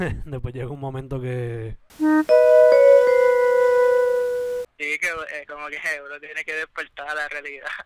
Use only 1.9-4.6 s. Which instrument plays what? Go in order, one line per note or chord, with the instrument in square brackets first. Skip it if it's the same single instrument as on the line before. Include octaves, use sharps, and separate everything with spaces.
[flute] D#4
[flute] B4 [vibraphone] D#5
[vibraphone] C#5
C5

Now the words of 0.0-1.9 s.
después llegó un momento que...